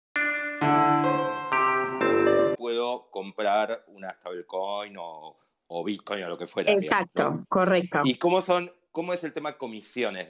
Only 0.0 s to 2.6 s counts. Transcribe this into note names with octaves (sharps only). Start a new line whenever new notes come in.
D4
D3 E4
C5
C3 G4
G1 C4 A5
D5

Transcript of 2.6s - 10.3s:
puedo comprar una stablecoin o, o Bitcoin o lo que fuera. Exacto, correcto. ¿Y cómo son, cómo es el tema de comisiones,